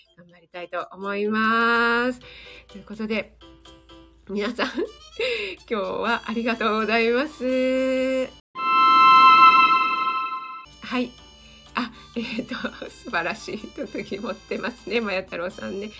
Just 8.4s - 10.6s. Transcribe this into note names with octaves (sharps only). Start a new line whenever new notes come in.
C6 E6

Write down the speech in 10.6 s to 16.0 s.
はい。あ、えっ、ー、と、素晴らしい特技持ってますね。まや太郎さんね。